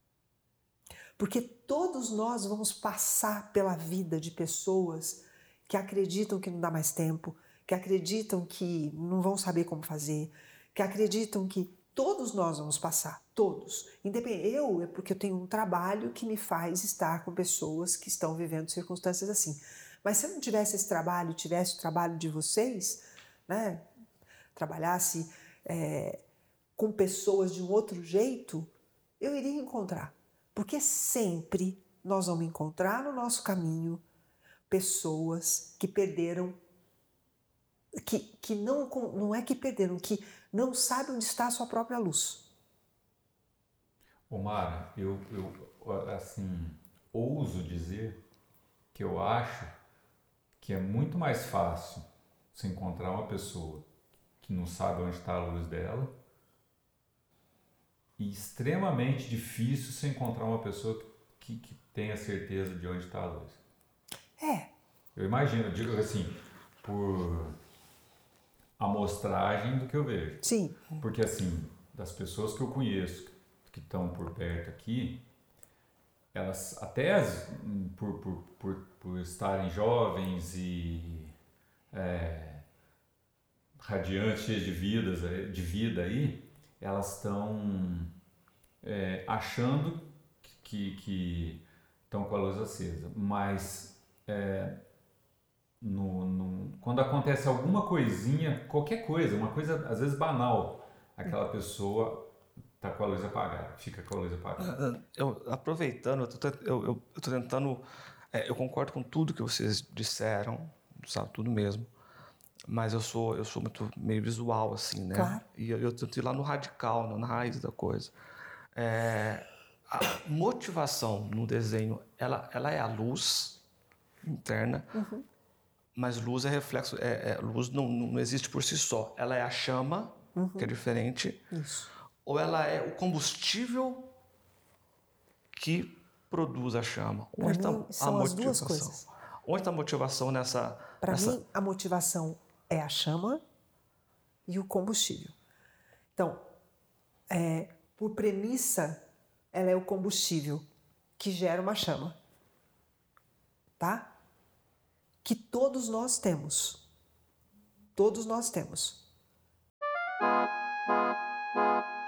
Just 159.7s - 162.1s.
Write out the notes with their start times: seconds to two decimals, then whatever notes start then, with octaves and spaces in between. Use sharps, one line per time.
159.82 D5
159.95 F5
160.07 F#5
160.20 G#3 B3 F4 G#4 G#5
160.88 G#3 B3 F4 G#4
161.55 G#3 B3 F4 G#4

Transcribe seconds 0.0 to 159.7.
Porque todos nós vamos passar pela vida de pessoas que acreditam que não dá mais tempo, que acreditam que não vão saber como fazer, que acreditam que Todos nós vamos passar, todos. Eu é porque eu tenho um trabalho que me faz estar com pessoas que estão vivendo circunstâncias assim. Mas se eu não tivesse esse trabalho, tivesse o trabalho de vocês, né, trabalhasse é, com pessoas de um outro jeito, eu iria encontrar. Porque sempre nós vamos encontrar no nosso caminho pessoas que perderam que, que não, não é que perderam, que não sabem onde está a sua própria luz. Omar, eu, eu assim, ouso dizer que eu acho que é muito mais fácil se encontrar uma pessoa que não sabe onde está a luz dela e extremamente difícil se encontrar uma pessoa que, que tenha certeza de onde está a luz. É. Eu imagino, eu digo assim, por amostragem do que eu vejo. Sim. Porque assim, das pessoas que eu conheço que estão por perto aqui, elas até as, por, por, por, por, estarem jovens e é, radiantes, cheias de, vidas, de vida aí, elas estão é, achando que estão com a luz acesa, mas é, no, no, quando acontece alguma coisinha, qualquer coisa, uma coisa às vezes banal, aquela pessoa tá com a luz apagada, fica com a luz apagada. Ah, ah, eu, aproveitando, eu tô, eu, eu, eu tô tentando, é, eu concordo com tudo que vocês disseram, sabe, tudo mesmo. Mas eu sou, eu sou muito meio visual, assim, né? Claro. E eu, eu tento ir lá no radical, na raiz da coisa. É, a motivação no desenho, ela, ela é a luz interna, uhum. Mas luz é reflexo, é, é luz não, não existe por si só. Ela é a chama, uhum. que é diferente. Isso. Ou ela é o combustível que produz a chama. Onde está a motivação? Onde está a motivação nessa. Para nessa... mim, a motivação é a chama e o combustível. Então, é, por premissa, ela é o combustível que gera uma chama. Tá? Que todos nós temos. Todos nós temos.